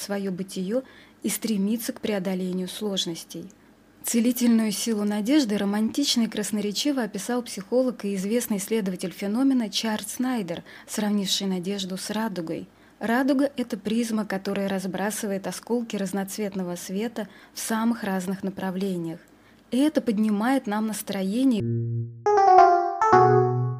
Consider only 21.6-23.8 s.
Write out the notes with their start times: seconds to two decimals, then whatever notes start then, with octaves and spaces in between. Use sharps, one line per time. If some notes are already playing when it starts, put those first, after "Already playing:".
Already playing: A#2
22.26 G#4
22.37 G4
22.47 F#4
22.58 F4 G4
23.01 A4
23.13 B2 F#4 G#4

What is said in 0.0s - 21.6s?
свое бытие и стремиться к преодолению сложностей. Целительную силу надежды романтично и красноречиво описал психолог и известный исследователь феномена Чарльз Снайдер, сравнивший надежду с радугой. Радуга– это призма, которая разбрасывает осколки разноцветного света в самых разных направлениях– и это поднимает нам настроение